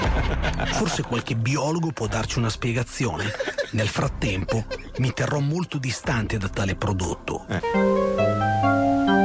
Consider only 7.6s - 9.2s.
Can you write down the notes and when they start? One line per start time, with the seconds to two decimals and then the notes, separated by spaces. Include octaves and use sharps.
7.63 A#4
7.74 G3 C5
7.96 C#5
8.18 G#2 E5
8.41 G5
8.63 C#4 F5
9.07 G3 G5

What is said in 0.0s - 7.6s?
Forse qualche biologo può darci una spiegazione. Nel frattempo mi terrò molto distante da tale prodotto, Eh.